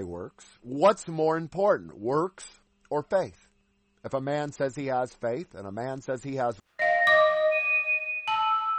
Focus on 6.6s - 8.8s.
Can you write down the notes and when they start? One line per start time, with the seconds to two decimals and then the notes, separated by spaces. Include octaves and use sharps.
6.79 D#5 F5 A#6
7.07 D#5 D6
7.51 D#7
8.28 A5 E6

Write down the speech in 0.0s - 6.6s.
works, what's more important, works or faith? If a man says he has faith and a man says he has